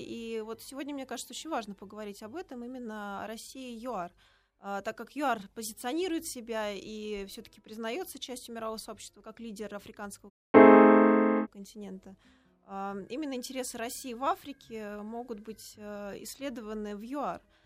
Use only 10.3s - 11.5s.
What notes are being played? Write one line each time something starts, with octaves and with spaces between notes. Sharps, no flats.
A3 C4 D#4 G#4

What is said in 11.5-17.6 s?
континента, а, именно интересы России в Африке могут быть э, исследованы в ЮАР.